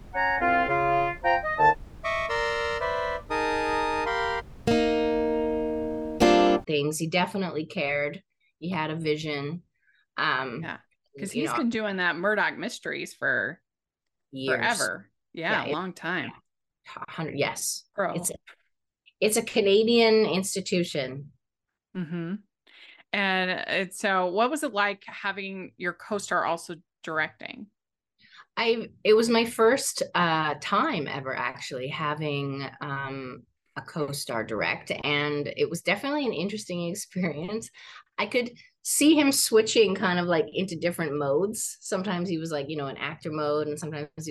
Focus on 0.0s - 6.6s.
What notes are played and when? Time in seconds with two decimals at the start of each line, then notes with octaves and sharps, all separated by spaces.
0.14 C#4 F#5 G#5 A#5
0.40 C2 C4 F4
0.68 C#3 F4
1.24 F4 C5 G5 A#5
1.43 D#5
1.58 D#2 D3 A5
2.04 D#5 E5 C#6 D6
2.29 A#4 D5 A#5 C6 E6
2.81 B4 C5 D5 E5
3.30 D#4 G#4 A#4 A5 D#6
4.06 G4 A#4 F5 B5 C6
4.67 A#3 D#4
6.20 G3 A#3 C4 D4 F4 A4